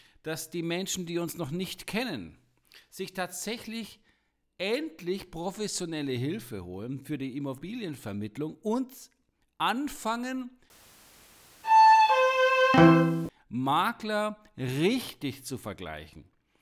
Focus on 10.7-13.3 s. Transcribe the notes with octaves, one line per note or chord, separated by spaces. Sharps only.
A5
C5
E3 C4